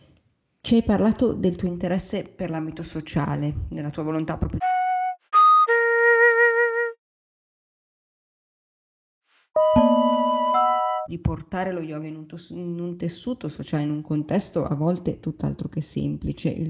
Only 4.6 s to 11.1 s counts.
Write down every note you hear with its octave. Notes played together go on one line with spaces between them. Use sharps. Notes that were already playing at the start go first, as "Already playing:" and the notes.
F#5
D#6
A#4
D#5 B5
A#3 B3 D5 A5
F#5 E6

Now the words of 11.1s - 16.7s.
di portare lo yoga in un, tos- in un, tessuto sociale, in un contesto a volte tutt'altro che semplice. Il